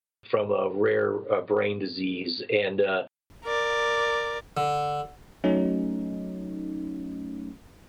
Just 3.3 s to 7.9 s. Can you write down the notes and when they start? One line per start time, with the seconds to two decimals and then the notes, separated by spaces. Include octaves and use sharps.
3.45 A#4 D5
4.57 D3
5.44 F#3 A3 C#4 D#4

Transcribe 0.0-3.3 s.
from a rare uh, brain disease, and uh,